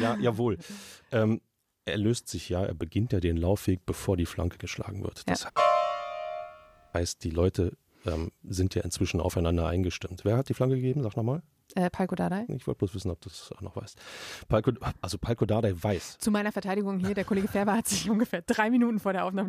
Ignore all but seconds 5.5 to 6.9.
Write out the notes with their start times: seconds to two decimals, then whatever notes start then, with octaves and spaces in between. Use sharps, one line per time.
5.56 D5 D#5 F5 C6 C#6 E6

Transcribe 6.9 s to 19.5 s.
heißt, die Leute ähm, sind ja inzwischen aufeinander eingestimmt. Wer hat die Flanke gegeben? Sag nochmal. Äh, Palko Dardai. Ich wollte bloß wissen, ob du es auch noch weißt. Palko, also Palko Dardai weiß. Zu meiner Verteidigung hier, der Kollege Färber hat sich ungefähr drei Minuten vor der Aufnahme